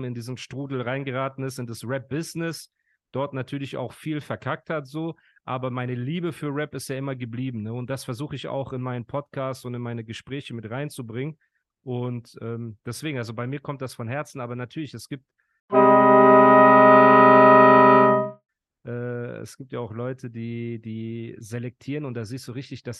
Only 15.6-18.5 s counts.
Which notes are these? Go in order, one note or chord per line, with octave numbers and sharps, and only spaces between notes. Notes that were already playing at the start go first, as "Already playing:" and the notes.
C3 G3 G#3 D#5 B5